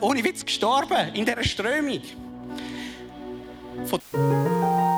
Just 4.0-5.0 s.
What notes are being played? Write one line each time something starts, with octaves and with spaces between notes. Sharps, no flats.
C#3 A#4
G#4
F3 A#4
G5
A#5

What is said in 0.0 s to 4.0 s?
ohne Witz gestorben in dieser Strömung von